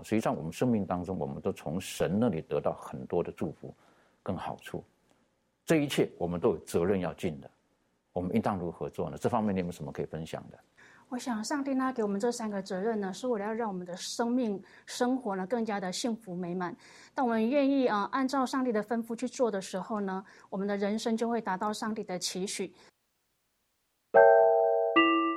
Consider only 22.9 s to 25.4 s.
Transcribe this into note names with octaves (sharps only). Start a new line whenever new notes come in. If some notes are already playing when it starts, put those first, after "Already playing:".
A#4 C#5 E5 G5 A5 G6
E4 D6 B6 E7 F7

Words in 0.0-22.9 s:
实际上，我们生命当中，我们都从神那里得到很多的祝福跟好处，这一切我们都有责任要尽的。我们应当如何做呢？这方面你有什么可以分享的？我想，上帝呢给我们这三个责任呢，是为了要让我们的生命生活呢更加的幸福美满。当我们愿意啊按照上帝的吩咐去做的时候呢，我们的人生就会达到上帝的期许。